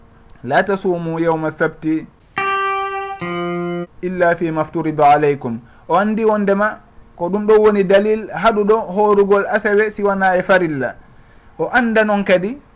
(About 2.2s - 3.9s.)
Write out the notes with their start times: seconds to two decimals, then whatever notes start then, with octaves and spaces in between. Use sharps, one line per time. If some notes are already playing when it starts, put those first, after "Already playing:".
2.38 G4
3.21 F3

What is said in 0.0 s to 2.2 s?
la tasumu yawma sabti